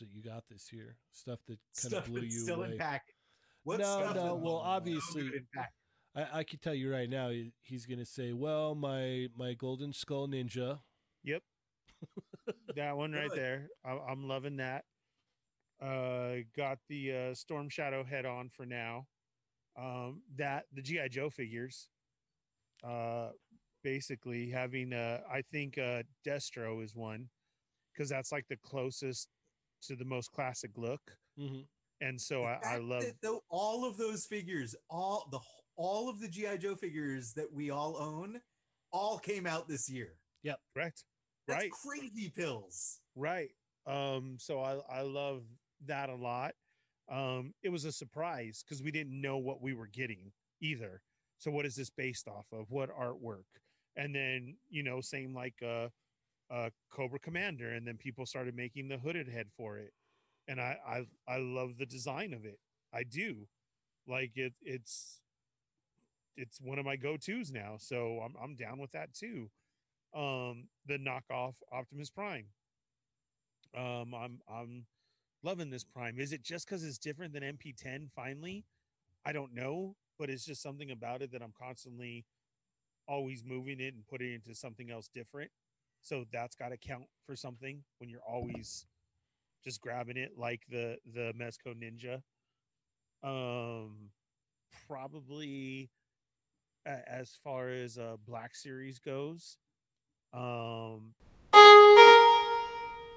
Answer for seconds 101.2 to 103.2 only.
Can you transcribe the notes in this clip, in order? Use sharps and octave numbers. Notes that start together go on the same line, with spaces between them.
G#4
A#4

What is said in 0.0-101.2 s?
that you got this year? Stuff that kind of blew you still away. in. What No, stuff no, well, obviously- good in package? I, I can tell you right now, he- he's gonna say, "Well, my my Golden Skull Ninja." Yep. that one right there. I, I'm loving that. Uh, got the uh, Storm Shadow head on for now. Um, that the GI Joe figures. Uh, basically having uh, I think uh, Destro is one because that's like the closest to the most classic look. Mm-hmm. And so I, I love that though all of those figures, all the all of the GI Joe figures that we all own, all came out this year. Yep, correct. That's Right. crazy pills. Right. Um, so I, I love that a lot. Um, it was a surprise because we didn't know what we were getting either. So what is this based off of? What artwork? And then, you know, same like uh uh Cobra Commander, and then people started making the hooded head for it. And I I I love the design of it. I do. Like it it's it's one of my go-tos now. So I'm I'm down with that too. Um the knockoff Optimus Prime. Um, I'm I'm loving this Prime. Is it just because it's different than MP10? Finally, I don't know, but it's just something about it that I'm constantly always moving it and putting it into something else different. So that's got to count for something when you're always just grabbing it like the the Mezco Ninja. Um, probably as far as uh Black Series goes, um,